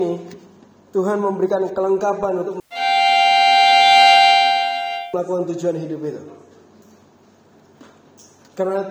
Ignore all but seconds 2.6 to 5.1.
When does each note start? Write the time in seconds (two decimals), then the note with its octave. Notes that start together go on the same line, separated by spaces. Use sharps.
2.77 F5 G5